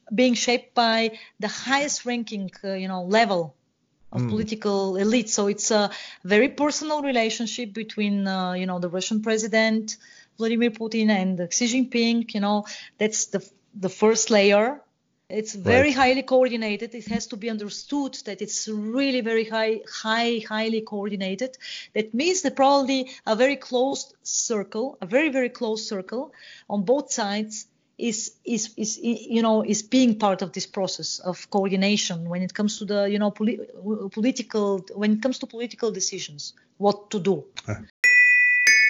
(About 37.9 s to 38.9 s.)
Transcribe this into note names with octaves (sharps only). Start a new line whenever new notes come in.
B6 D#7
A6 C#7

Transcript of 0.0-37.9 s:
being shaped by the highest ranking, uh, you know, level of political elite. So it's a very personal relationship between, uh, you know, the Russian president Vladimir Putin and Xi Jinping. You know, that's the the first layer. It's very Right. highly coordinated. It has to be understood that it's really very high, high, highly coordinated. That means that probably a very closed circle, a very, very close circle on both sides is, is, is, you know, is being part of this process of coordination when it comes to the, you know, poli- political, when it comes to political decisions, what to do.